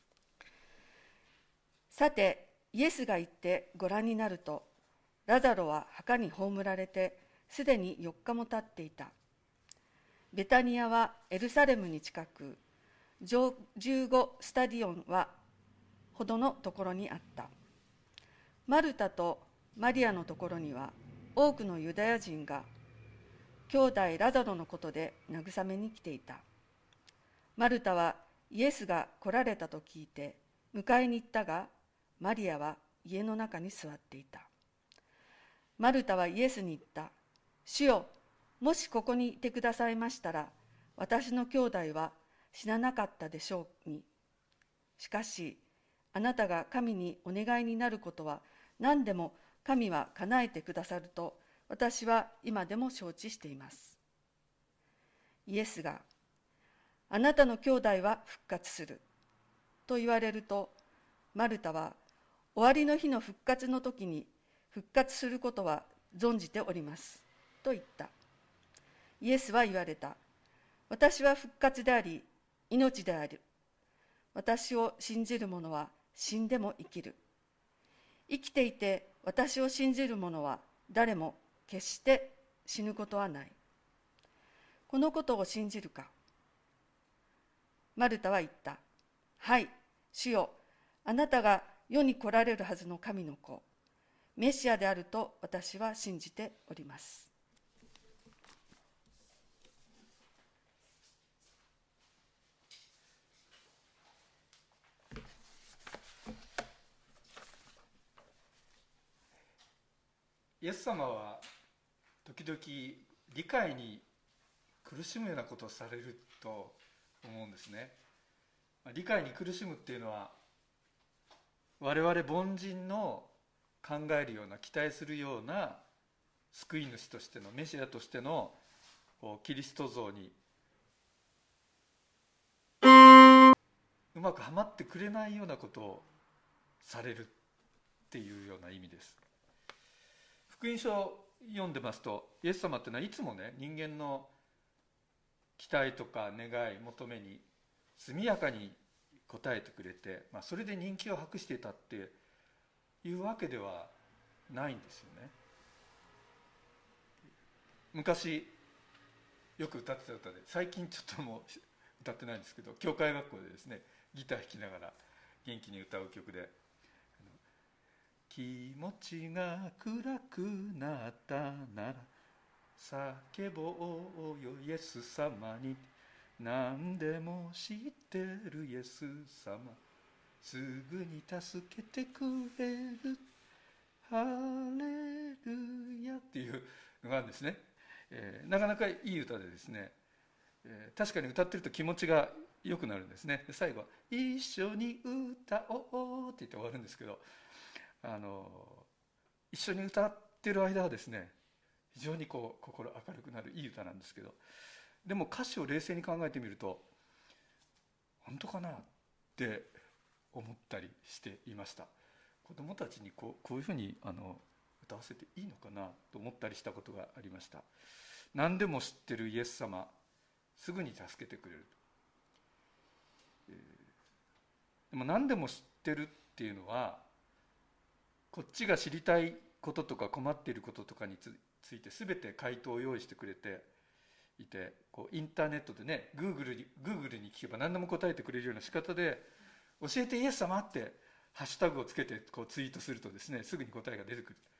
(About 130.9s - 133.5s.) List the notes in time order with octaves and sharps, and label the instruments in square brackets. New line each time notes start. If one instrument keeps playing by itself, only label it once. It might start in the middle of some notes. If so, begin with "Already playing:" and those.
[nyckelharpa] C4 C6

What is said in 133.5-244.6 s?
うまくはまってくれないようなことをされるっていうような意味です。福音書読んでますとイエス様っていうのはいつもね人間の期待とか願い求めに速やかに応えてくれて、まあ、それで人気を博していたっていうわけではないんですよね。昔よく歌ってた歌で最近ちょっともう歌ってないんですけど教会学校でですねギター弾きながら元気に歌う曲で気持ちが暗くなったなら叫ぼうよイエス様に。何でも知ってるイエス様。すぐに助けてくれる。ハレルヤっていうのがあるんですね、えー、なかなかいい歌でですね、えー、確かに歌ってると気持ちが良くなるんですね。最後は「一緒に歌おう」って言って終わるんですけど。あの一緒に歌ってる間はですね非常にこう心明るくなるいい歌なんですけどでも歌詞を冷静に考えてみると本当かなって思ったりしていました。子どもたちにこうこういうふうにあの歌わせていいのかなと思ったりしたことがありました。何でも知ってるイエス様すぐに助けてくれる、えー、でも何でも知ってるっていうのはこっちが知りたいこととか困っていることとかについて全て回答を用意してくれていてこうインターネットでねグーグルにグーグルに聞けば何でも答えてくれるような仕方で「教えてイエス様」ってハッシュタグをつけてこうツイートするとですねすぐに答えが出てくる